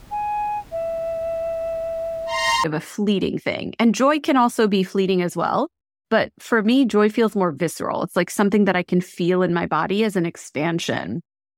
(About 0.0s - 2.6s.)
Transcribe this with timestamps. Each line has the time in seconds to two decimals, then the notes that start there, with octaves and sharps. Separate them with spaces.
0.11 G#5
0.72 E5
2.26 A#5 C6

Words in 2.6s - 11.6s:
of a fleeting thing. And joy can also be fleeting as well. But for me, joy feels more visceral. It's like something that I can feel in my body as an expansion.